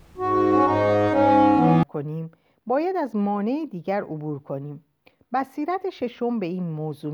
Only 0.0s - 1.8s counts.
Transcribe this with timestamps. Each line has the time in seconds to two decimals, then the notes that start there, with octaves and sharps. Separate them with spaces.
0.18 G#2 F#4
0.53 C#4
0.64 G#2 D#4
1.10 G#2 C#4
1.56 E3 B3